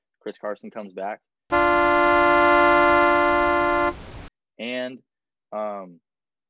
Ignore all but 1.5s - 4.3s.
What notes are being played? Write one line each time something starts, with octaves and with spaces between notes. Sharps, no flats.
D4 F4